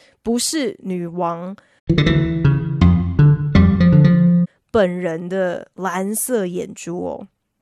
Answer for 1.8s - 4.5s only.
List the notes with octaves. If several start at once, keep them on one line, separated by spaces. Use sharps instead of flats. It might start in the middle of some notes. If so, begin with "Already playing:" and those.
E3
D3
D2 E3
C#3
F2
D3
F2 G3
F3
D3
F3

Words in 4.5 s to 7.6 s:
本人的蓝色眼珠哦。